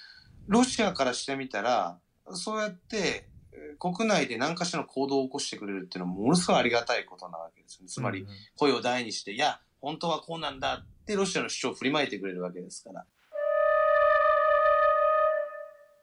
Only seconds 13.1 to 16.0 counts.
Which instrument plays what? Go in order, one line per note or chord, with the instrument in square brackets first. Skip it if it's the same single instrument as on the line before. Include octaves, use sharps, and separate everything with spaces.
[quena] D5 [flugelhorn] D#5